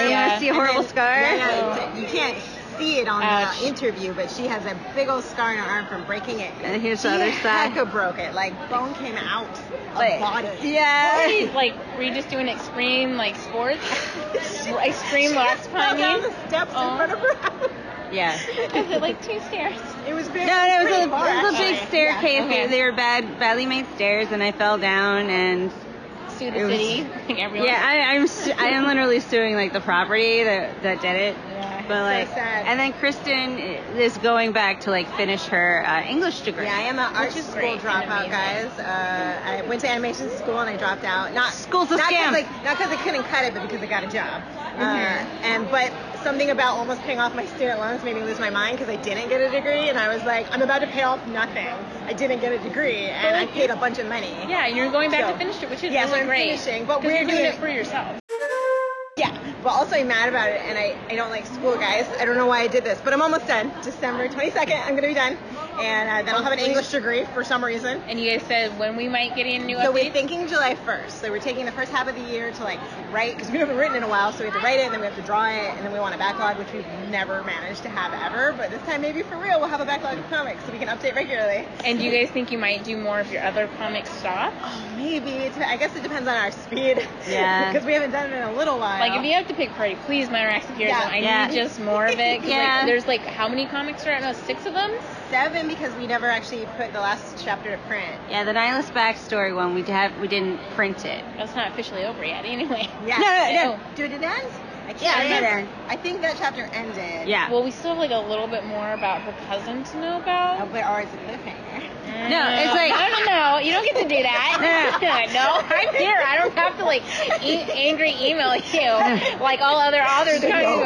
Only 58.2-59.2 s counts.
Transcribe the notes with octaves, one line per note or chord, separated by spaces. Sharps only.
A#4
D5
C5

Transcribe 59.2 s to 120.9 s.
Yeah, but also I'm mad about it, and I, I don't like school, guys. I don't know why I did this, but I'm almost done. December 22nd, I'm gonna be done, and uh, then I'll have an English degree for some reason. And you guys said when we might get a new update. So we're thinking July 1st. So we're taking the first half of the year to like write because we haven't written in a while. So we have to write it, and then we have to draw it, and then we want a backlog, which we've never managed to have ever. But this time, maybe for real, we'll have a backlog of comics so we can update regularly. and do you guys think you might do more of your other comic stuff? Oh, Maybe I guess it depends on our speed. Yeah. Because we haven't done it in a little while. Like if you have to pick party, please my Rax Heroes. Yeah. I Yeah. need just more of it. Yeah. Like, there's like how many comics are out now? Six of them. Seven because we never actually put the last chapter to print. Yeah, the Nihilus backstory one we have we didn't print it. That's not officially over yet. Anyway. Yeah. No, no, no. Did it end? I can't Yeah, remember. end. I think that chapter ended. Yeah. Well, we still have like a little bit more about her cousin to know about. Oh, but or it's a cliffhanger. No, it's like- no, no, no. You don't get to do that. no, I'm here. I don't have to like e- angry email you like all other authors come to you.